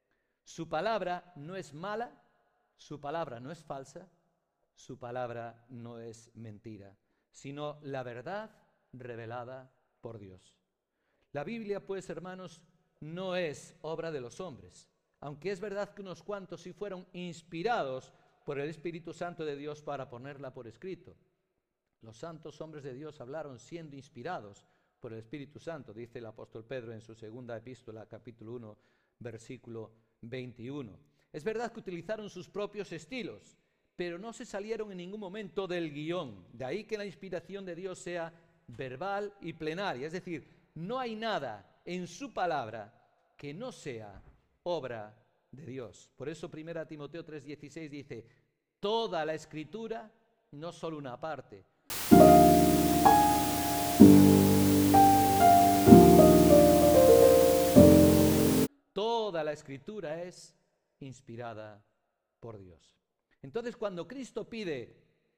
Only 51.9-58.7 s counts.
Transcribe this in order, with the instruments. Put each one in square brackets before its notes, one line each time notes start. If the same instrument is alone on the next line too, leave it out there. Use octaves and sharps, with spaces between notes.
[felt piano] D#2 D3 F3 F5
D#5
F5
G#5
G1 G2 D3
G5
F5
D#2 D3 F3 F5
D#5
D5
D5
C5
A#4
C5
F1 F2 D#3 D5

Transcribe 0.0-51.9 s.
Su palabra no es mala, su palabra no es falsa, su palabra no es mentira, sino la verdad revelada por Dios. La Biblia, pues, hermanos, no es obra de los hombres, aunque es verdad que unos cuantos sí fueron inspirados por el Espíritu Santo de Dios para ponerla por escrito. Los santos hombres de Dios hablaron siendo inspirados por el Espíritu Santo, dice el apóstol Pedro en su segunda epístola, capítulo 1, versículo 21. Es verdad que utilizaron sus propios estilos, pero no se salieron en ningún momento del guion. De ahí que la inspiración de Dios sea verbal y plenaria. Es decir, no hay nada en su palabra que no sea obra de Dios. Por eso 1 Timoteo 3:16 dice, toda la escritura, no solo una parte,